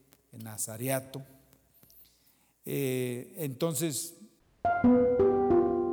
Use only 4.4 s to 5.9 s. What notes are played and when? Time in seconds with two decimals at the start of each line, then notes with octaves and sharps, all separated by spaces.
4.65 F5
4.84 B3
5.20 G4
5.50 F4